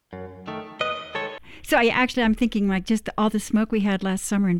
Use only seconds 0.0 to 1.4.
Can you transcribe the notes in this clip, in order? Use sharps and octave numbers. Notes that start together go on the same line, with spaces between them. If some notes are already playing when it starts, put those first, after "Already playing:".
F#2
D#3 A3
D#2 B4 D#5
D#3 G#3 A4 C#5